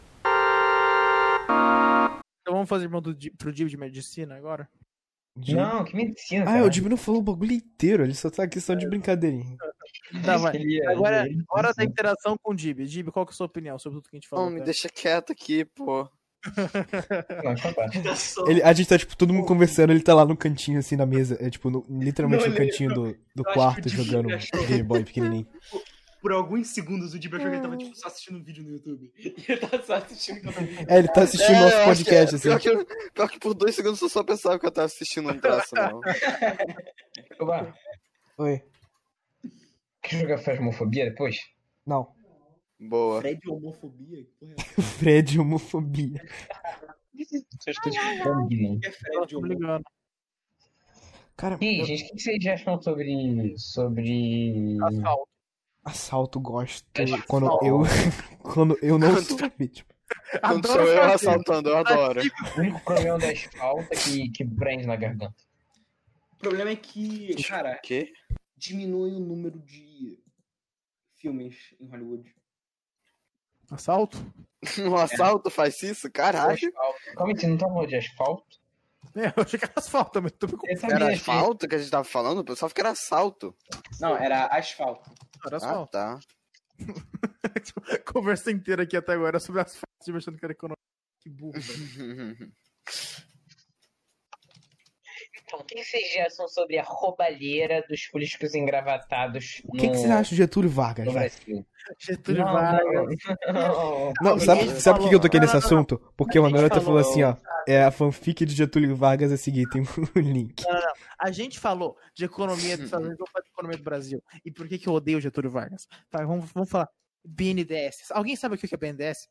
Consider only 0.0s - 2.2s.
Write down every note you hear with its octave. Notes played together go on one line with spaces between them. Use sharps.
G4 A4 A#4 C5 F6
A#3 C#4 D#4 F4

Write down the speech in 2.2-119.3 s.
Então vamos fazer irmão do, pro Div de medicina agora? Jimmy- Não, que medicina. Ah, cara. o Jimmy não falou o bagulho inteiro, ele só tá aqui só de brincadeirinha. Tá, vai. É- Agora, ele é hora da medicina. interação com o Dib. Dib, qual que é a sua opinião sobre tudo que a gente falou? Não, me até? deixa quieto aqui, pô. Não, então tá. Ele, a gente tá, tipo, todo mundo conversando, ele tá lá no cantinho, assim, na mesa. É, tipo, no- literalmente Não, no cantinho do, do acho quarto, jogando Game Boy pequenininho. Por alguns segundos o Dib achou que ele tava tipo, só assistindo um vídeo no YouTube. E ele tava só assistindo o vídeo. É, ele tá assistindo É, nosso que é- podcast, assim. Pior que, pior que por dois segundos eu só pensava que eu tava assistindo um troço, não. Oi. quer jogar Fasmofobia depois? Não. Boa. Fred homofobia? É? Fred, homofobia. Vocês combinam. Que é Fred homofobia? Cara, eu- gente, o que vocês acham sobre. sobre. Asfalto. Assalto gosto Assalto. quando eu. quando eu não Quando- sou vítima. Quando Adoro sou eu fazer. assaltando, eu adoro. O único problema da asfalto é que, que prende na garganta. O problema é que, cara, O quê? diminui o número de filmes em Hollywood. Assalto? Um assalto faz isso? Caralho. Aí, você não tá falando de asfalto? É, eu achei que era asfalto, mas tô me Era asfalto que a gente tava falando? O pessoal fica era assalto. Não, era asfalto. Era Ah, asfalto. tá. Conversa inteira aqui até agora sobre asfalto, achando que era econômico. Que burro, Então, o que vocês acham sobre a roubalheira dos políticos engravatados O que, que você acha de Getúlio Vargas, no? Getúlio Não, Vargas. não, não. Não, sabe, sabe por que eu toquei nesse Não, não, não. assunto? Porque uma garota falou falou- assim, ó. É a fanfic de Getúlio Vargas a seguir, tem o link. A gente falou de economia dos Estados Unidos, vamos falar de economia do Brasil. E por que, que eu odeio o Getúlio Vargas? Tá, vamos, vamos falar. BNDES. Alguém sabe o que que é BNDES?